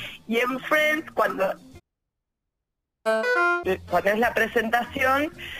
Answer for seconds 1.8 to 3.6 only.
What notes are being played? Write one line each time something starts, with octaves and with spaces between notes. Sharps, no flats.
A3
B4
F4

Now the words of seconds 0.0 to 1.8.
Y en Friends, cuando